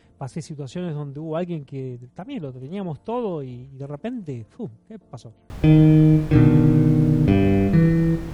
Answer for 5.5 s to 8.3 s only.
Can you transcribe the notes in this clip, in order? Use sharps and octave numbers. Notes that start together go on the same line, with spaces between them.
D#3
B2 D3 D#3
G2
E3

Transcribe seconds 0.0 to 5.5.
pasé situaciones donde hubo alguien que también lo teníamos todo y, y de repente, ¡fu! ¿qué pasó?